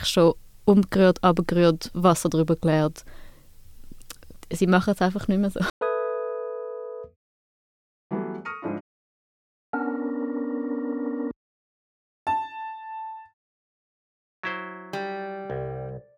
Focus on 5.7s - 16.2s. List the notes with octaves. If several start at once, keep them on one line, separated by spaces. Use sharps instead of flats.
A4 B4 E5 D#6 G#6
E3 F#3 G3 A3 B3
C#6 D#6 F6 A#6 C#7 D#7
G#2 F3 G#3 D4 E4 F4
B3 C#4 D4 A#4
A5
F#3 E4 C5
G3
C2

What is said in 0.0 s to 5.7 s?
ich schon umgerührt, abgerührt, Wasser drüber geleert sie machen es einfach nicht mehr so.